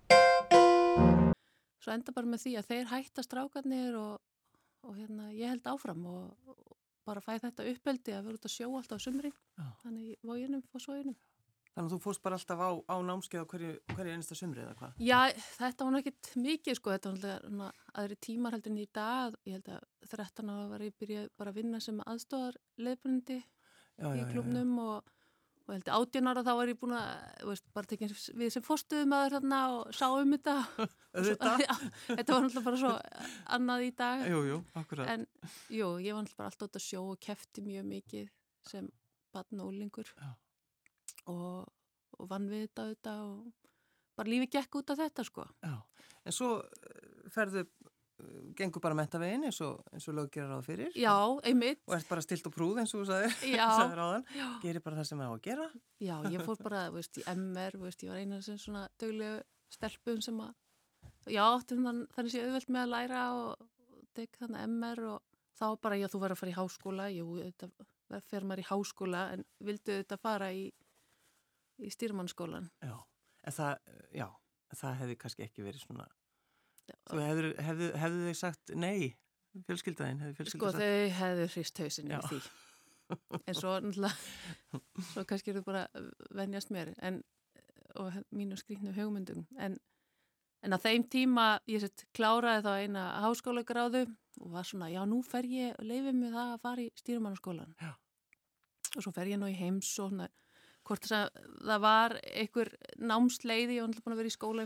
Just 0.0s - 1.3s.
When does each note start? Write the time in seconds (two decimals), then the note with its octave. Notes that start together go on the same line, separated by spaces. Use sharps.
0.11 C5 F5 G5
0.51 F4 B4
0.96 D#2 F3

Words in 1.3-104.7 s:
svo enda bara með því að þeir hætta strákarnir og, og hérna ég held áfram og, og bara fæ þetta uppeldi að vera út að sjó alltaf á sumrin. Já. þannig í vóginum og svoginum þannig að þú fórst bara alltaf á, á námskeið á hverju, hverju einasta sumri eða hvað? Já, þetta var náttúrulega ekkert mikið sko, þetta var náttúrulega aðri tímar heldur en í dag, ég held að 13 ára var ég byrjað bara að vinna sem aðstofar leifbrundi Já, í klubnum og, og held að 18 ára þá var ég búin að, veist, bara tekinn við sem fórstuðum aður þarna og sáum þetta. Já, þetta var náttúrulega bara svo annað í dag. Jú, jú, akkurat. En jú, ég var náttúrulega bara alltaf út að sjó og kefti mjög mikið sem batn og úlingur Já. Og, og vann við þetta auðvitað og bara lífi gekk út af þetta sko. Já, en svo eh, ferðu, eh, gengur bara mentavegin eins og, og löggerar á fyrir. Já, einmitt. Og ert bara stilt og prúð eins og þú sagðir, sagðir áðan. Gerir bara það sem það á að gera. Já, ég fór bara, veist, í MR, veist, ég var eina sem svona döglegu stelpum sem að, já, þann, þannig sé auðvelt með að læra og, tek þannig MR og þá bara, já, þú verður að fara í háskóla, jú, þetta fer maður í háskóla en vildu þetta fara í, í stýrmannskólan. Já, en það, já, það hefði kannski ekki verið svona, Já. þú hefðu, hefðu, hefðu þau sagt nei, fjölskyldaðin, hefðu Sko, fjölskyldaðin sagt, þau hefðu hrist hausinn Já. í því. En svo, náttúrulega, svo kannski eru bara að venjast mér en, og mínu skrýtnu hugmyndum. En, en á þeim tíma, ég sett, kláraði þá eina háskólagráðu og var svona, já, nú fer ég, leifið mig það að fara í stýrumannaskólan. Já. Og svo fer ég nú í heims og svona, hvort þess að það var einhver námsleiði, ég var náttúrulega búin að vera í skóla